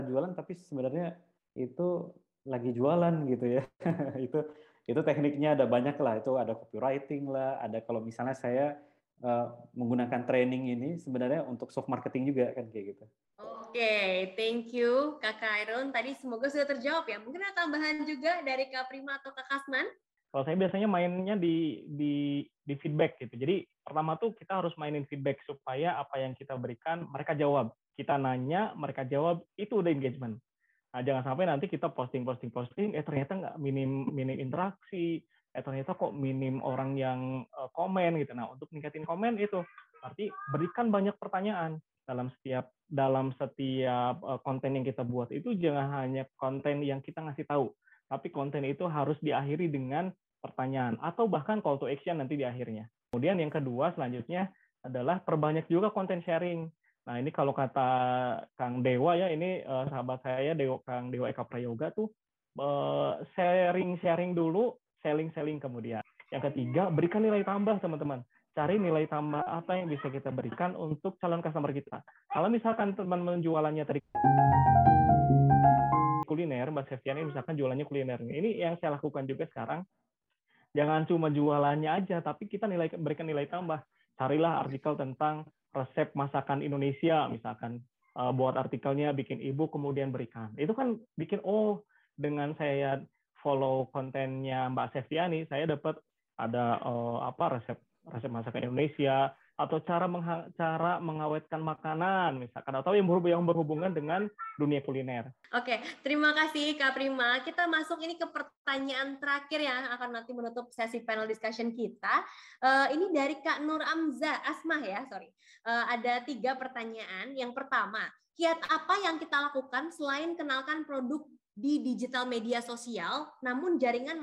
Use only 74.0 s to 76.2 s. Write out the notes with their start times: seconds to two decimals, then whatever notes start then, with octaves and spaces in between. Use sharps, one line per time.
74.15 G#5
74.24 C#3 G5
74.38 F5 G#5
74.45 F1
74.52 G5 A#5
74.66 F1 G5
74.75 F5
74.86 D#2 G5
75.07 C#2 F5
75.30 C#3
75.50 C#2 G5
75.63 F5 G#5
75.71 C#3
75.78 F5 G#5
75.92 D#3 G#5 C6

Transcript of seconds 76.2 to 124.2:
kuliner, Mbak Sefiani misalkan jualannya kuliner. Ini yang saya lakukan juga sekarang. Jangan cuma jualannya aja, tapi kita nilai berikan nilai tambah. Carilah artikel tentang resep masakan Indonesia misalkan uh, buat artikelnya, bikin ebook, kemudian berikan. Itu kan bikin, oh dengan saya follow kontennya Mbak Sefiani, saya dapat ada uh, apa resep resep masakan Indonesia, atau cara cara mengawetkan makanan misalkan atau yang berhubungan, yang berhubungan dengan dunia kuliner. Oke, terima kasih Kak Prima. Kita masuk ini ke pertanyaan terakhir yang akan nanti menutup sesi panel discussion kita. Uh, ini dari Kak Nur Amza Asmah ya, sorry. Uh, ada tiga pertanyaan. Yang pertama, kiat apa yang kita lakukan selain kenalkan produk di digital media sosial, namun jaringan